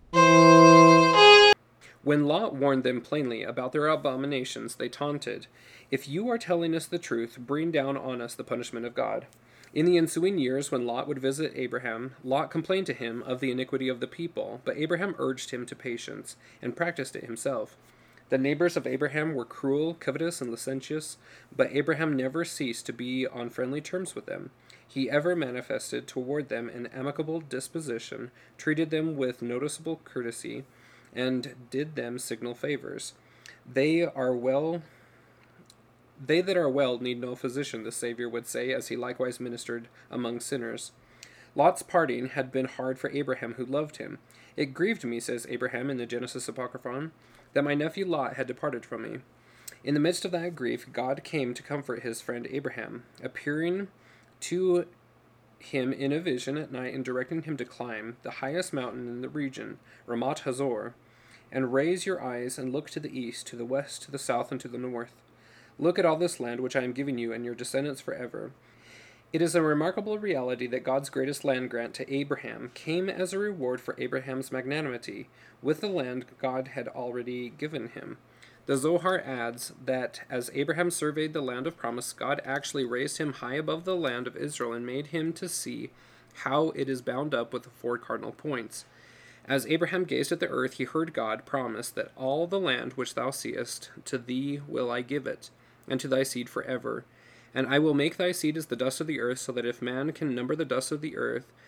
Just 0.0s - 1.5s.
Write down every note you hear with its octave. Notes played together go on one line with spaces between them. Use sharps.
E3 C5
G#4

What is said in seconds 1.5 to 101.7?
When Lot warned them plainly about their abominations, they taunted, If you are telling us the truth, bring down on us the punishment of God. In the ensuing years, when Lot would visit Abraham, Lot complained to him of the iniquity of the people, but Abraham urged him to patience, and practiced it himself. The neighbors of Abraham were cruel, covetous, and licentious, but Abraham never ceased to be on friendly terms with them. He ever manifested toward them an amicable disposition, treated them with noticeable courtesy, and did them signal favors. They are well they that are well need no physician, the Saviour would say, as he likewise ministered among sinners. Lot's parting had been hard for Abraham, who loved him. It grieved me, says Abraham in the Genesis Apocryphon, that my nephew Lot had departed from me. In the midst of that grief, God came to comfort his friend Abraham, appearing to him in a vision at night and directing him to climb the highest mountain in the region, Ramat Hazor, and raise your eyes and look to the east, to the west, to the south, and to the north. Look at all this land which I am giving you and your descendants forever. It is a remarkable reality that God's greatest land grant to Abraham came as a reward for Abraham's magnanimity with the land God had already given him. The Zohar adds that as Abraham surveyed the land of promise, God actually raised him high above the land of Israel and made him to see how it is bound up with the four cardinal points. As Abraham gazed at the earth, he heard God promise that all the land which thou seest, to thee will I give it, and to thy seed forever. And I will make thy seed as the dust of the earth, so that if man can number the dust of the earth,